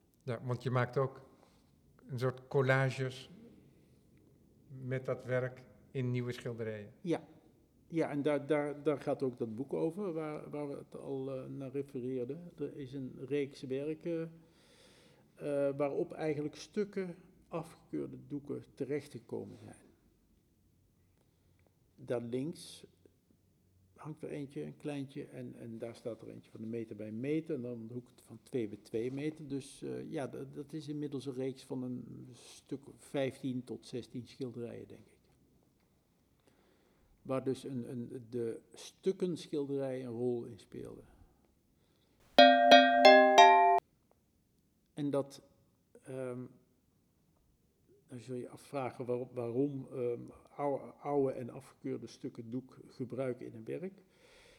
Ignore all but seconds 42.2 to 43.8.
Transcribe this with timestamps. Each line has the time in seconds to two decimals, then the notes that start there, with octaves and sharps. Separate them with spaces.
42.38 C4 D5 F5
42.72 C4 D5 F5
43.05 G4 D#5 G5
43.38 G4 F5 A5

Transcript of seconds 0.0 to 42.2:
Ja, want je maakt ook een soort collages met dat werk in nieuwe schilderijen. Ja, ja en daar, daar, gaat ook dat boek over, waar, waar we het al uh, naar refereerden. Er is een reeks werken uh, waarop eigenlijk stukken afgekeurde doeken terechtgekomen zijn. Daar links hangt er eentje, een kleintje, en, en daar staat er eentje van een meter bij een meter, en dan de hoek van 2 bij 2 meter. Dus uh, ja, dat, dat, is inmiddels een reeks van een stuk 15 tot 16 schilderijen, denk ik. Waar dus een, een, de stukken schilderij een rol in speelden.